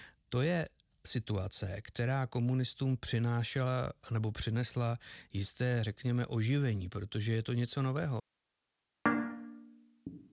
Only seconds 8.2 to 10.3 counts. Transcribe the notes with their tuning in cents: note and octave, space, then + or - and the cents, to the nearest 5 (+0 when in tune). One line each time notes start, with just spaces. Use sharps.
A#3 +5 D4 +0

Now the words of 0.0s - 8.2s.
To je situace, která komunistům přinášela nebo přinesla jisté, řekněme, oživení, protože je to něco nového.